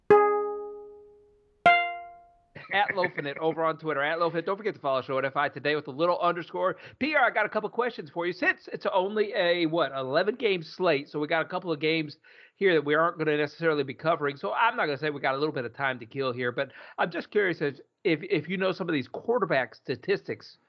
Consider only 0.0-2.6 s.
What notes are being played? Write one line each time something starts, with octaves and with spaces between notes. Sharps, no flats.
G#4
F5